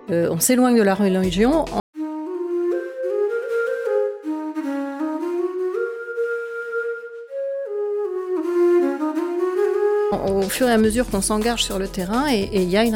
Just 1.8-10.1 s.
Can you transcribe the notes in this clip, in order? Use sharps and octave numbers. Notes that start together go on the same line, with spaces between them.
D#4
F#4
F4
C5
F#4
G#4
A#4
C5
A#4
C5
G#4
D#4
D#4
C#4
D#4
F4
F#4
F#4
A#4
A#4
C#5
G#4
F#4
D#4
F4
C#4
D#4
D#4
F4
F#4
G#4
F#4
G#4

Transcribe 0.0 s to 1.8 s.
on s'éloigne de la religion